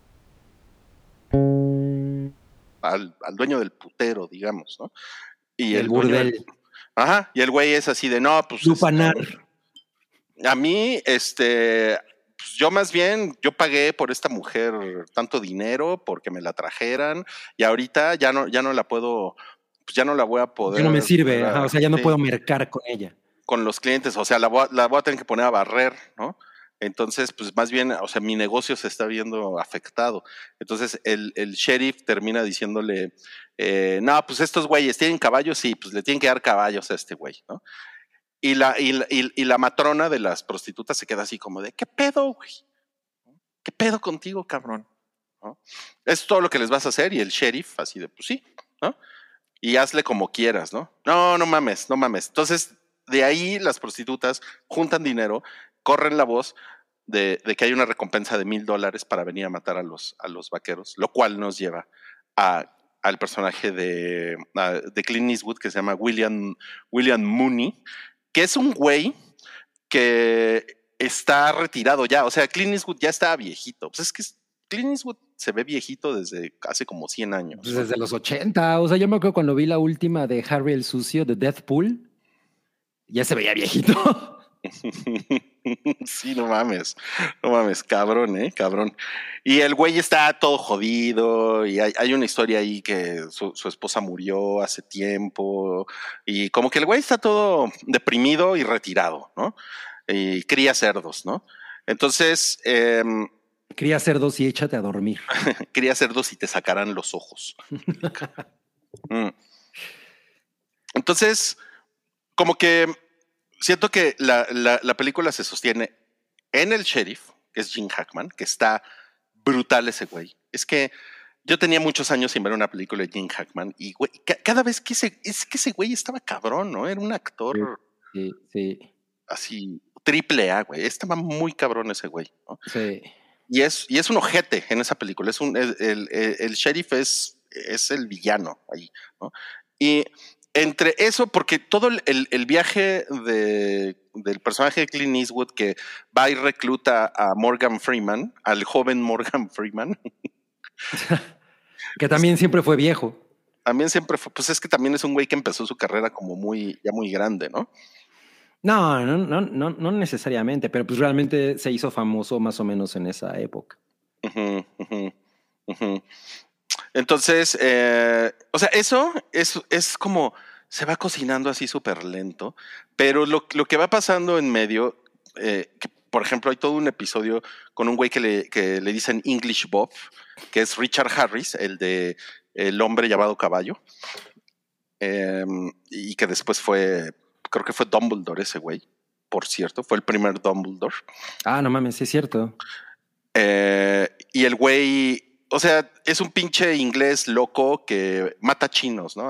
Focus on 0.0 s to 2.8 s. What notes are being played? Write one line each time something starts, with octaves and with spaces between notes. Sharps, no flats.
C#3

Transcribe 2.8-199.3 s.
Al, al dueño del putero, digamos, ¿no? Y el del- burdel. Ajá, y el güey es así de no, pues. Lupanar. este, a mí, este, pues yo más bien, yo pagué por esta mujer tanto dinero porque me la trajeran y ahorita ya no, ya no la puedo, pues ya no la voy a poder. Ya no me sirve, ajá, o sea, ya no sí, puedo mercar con ella. Con los clientes, o sea, la voy, a, la voy a tener que poner a barrer, ¿no? Entonces, pues más bien, o sea, mi negocio se está viendo afectado. Entonces, el, el sheriff termina diciéndole, eh, no, pues estos güeyes tienen caballos, sí, pues le tienen que dar caballos a este güey, ¿no? Y la, y, la, y la matrona de las prostitutas se queda así como de, ¿qué pedo, güey? ¿Qué pedo contigo, cabrón? ¿No? Es todo lo que les vas a hacer y el sheriff así de, pues sí, ¿no? Y hazle como quieras, ¿no? No, no mames, no mames. Entonces, de ahí las prostitutas juntan dinero, corren la voz de, que hay una recompensa de mil dólares para venir a matar a los, a los vaqueros, lo cual nos lleva al personaje de, de Clint Eastwood que se llama William, William Mooney, que es un güey que está retirado ya. O sea, Clint Eastwood ya está viejito. Pues es que Clint Eastwood se ve viejito desde hace como 100 años. Pues desde los 80. O sea, yo me acuerdo cuando vi la última de Harry el Sucio de Deathpool, ya se veía viejito. sí, no mames, no mames, cabrón, eh, cabrón. Y el güey está todo jodido y hay, hay una historia ahí que su, su, esposa murió hace tiempo y como que el güey está todo deprimido y retirado, ¿no? Y cría cerdos, ¿no? Entonces... Eh, cría cerdos y échate a dormir. cría cerdos y te sacarán los ojos. mm. Entonces, como que siento que la, la, la, película se sostiene en el sheriff, que es Jim Hackman, que está brutal ese güey. Es que yo tenía muchos años sin ver una película de Jim Hackman y güey, cada vez que ese, es que ese güey estaba cabrón, ¿no? Era un actor sí, sí. así triple A, güey. Estaba muy cabrón ese güey, ¿no? Sí. Y es, y es un ojete en esa película. Es un, el, el, el sheriff es, es el villano ahí, ¿no? Y entre eso, porque todo el, el viaje de, del personaje de Clint Eastwood que va y recluta a Morgan Freeman, al joven Morgan Freeman. que también siempre fue viejo. También siempre fue, pues es que también es un güey que empezó su carrera como muy, ya muy grande, ¿no? No, no, no, no, no necesariamente, pero pues realmente se hizo famoso más o menos en esa época. Entonces, eh, o sea, eso es, es como se va cocinando así súper lento, pero lo, lo, que va pasando en medio, eh, por ejemplo, hay todo un episodio con un güey que le, que le dicen English Bob, que es Richard Harris, el de El hombre llamado caballo, eh, y que después fue, creo que fue Dumbledore ese güey, por cierto, fue el primer Dumbledore. Ah, no mames, sí es cierto. Eh, y el güey o sea, es un pinche inglés loco que mata chinos, ¿no?